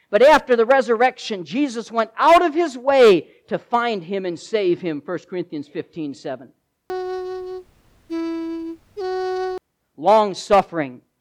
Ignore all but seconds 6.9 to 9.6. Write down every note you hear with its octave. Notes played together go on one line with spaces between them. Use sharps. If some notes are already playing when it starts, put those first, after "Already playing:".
Already playing: F#4
E4
G#4
F#4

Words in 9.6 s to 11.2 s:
Long suffering